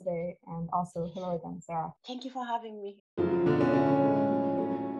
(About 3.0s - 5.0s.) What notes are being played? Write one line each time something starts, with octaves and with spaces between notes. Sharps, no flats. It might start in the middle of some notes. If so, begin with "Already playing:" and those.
F#2 C#3 F3 A3 F4
B2 D3 A3 D4
C#4
A2 F3 A3 C#4
A2 G#3
A2 F3 A3
A2 F#3 A3 C#4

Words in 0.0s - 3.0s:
today. And also, hello again, Sarah. Thank you for having me.